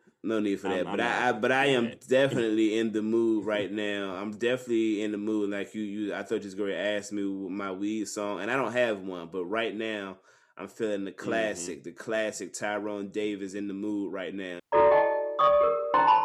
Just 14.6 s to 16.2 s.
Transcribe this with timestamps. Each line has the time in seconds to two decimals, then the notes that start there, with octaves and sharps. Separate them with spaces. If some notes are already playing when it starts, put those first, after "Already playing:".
14.72 E4 F#4 A4 D5 A#5
14.91 G4 D#5 G5 A5
15.39 D5 G5 C#6 D#6
15.61 G4 A#4
15.94 D#4 C5 G5 A#5 C6
16.07 A5 B5 C6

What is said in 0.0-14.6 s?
No need for that. I'm, but I'm I, I, but I am definitely in the mood right now. I'm definitely in the mood. Like you, you. I thought you was going to ask me my weed song, and I don't have one. But right now, I'm feeling the classic, mm-hmm. the classic Tyrone Davis in the mood right now.